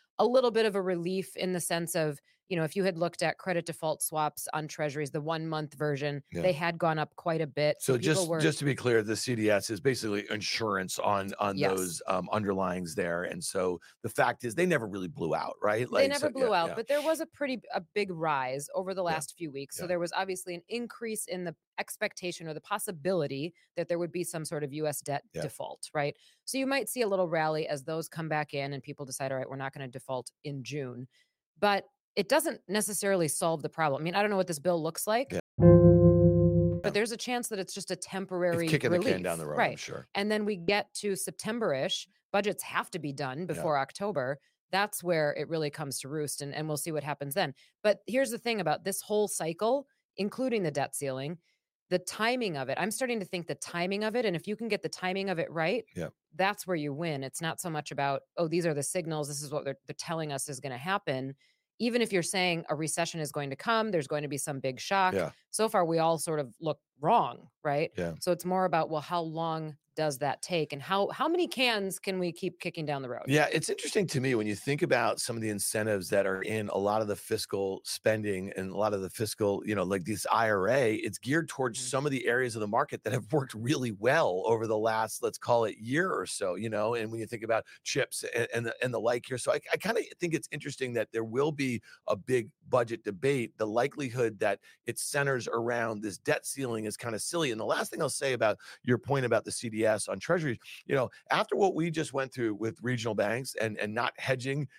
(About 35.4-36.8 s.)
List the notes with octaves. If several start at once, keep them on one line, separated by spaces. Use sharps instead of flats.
D2 G#2 E3 F3 F4 C5